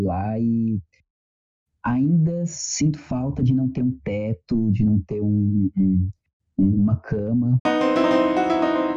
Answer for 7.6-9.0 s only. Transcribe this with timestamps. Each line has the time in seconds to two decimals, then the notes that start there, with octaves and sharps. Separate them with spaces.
7.65 B3 D#4
7.81 C4
7.96 C4 E4
8.04 D#4
8.11 C4
8.37 F#4
8.50 E4
8.62 D#4
8.75 C4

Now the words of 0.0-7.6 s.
lá e ainda sinto falta de não ter um teto, de não ter um, um uma cama,